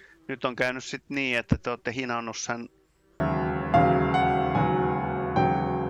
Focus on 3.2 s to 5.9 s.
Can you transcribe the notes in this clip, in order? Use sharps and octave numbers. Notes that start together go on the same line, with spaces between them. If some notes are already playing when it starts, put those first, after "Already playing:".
Already playing: E1 D#2 C#3 F#3 E5
E1 D#2 C#3 F#3 F5
F#5
E1 D#2 C#3 F#3 G#5
E1 D#2 C#3 F#3 G5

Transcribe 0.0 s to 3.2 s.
nyt on käynyt sitten niin, että te olette hinannut sen